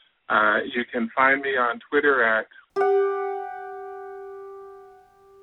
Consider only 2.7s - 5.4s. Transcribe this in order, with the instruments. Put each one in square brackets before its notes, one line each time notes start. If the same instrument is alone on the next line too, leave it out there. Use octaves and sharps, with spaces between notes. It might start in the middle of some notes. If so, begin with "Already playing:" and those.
[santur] G4 F#5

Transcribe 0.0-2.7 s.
uh, you can find me on Twitter at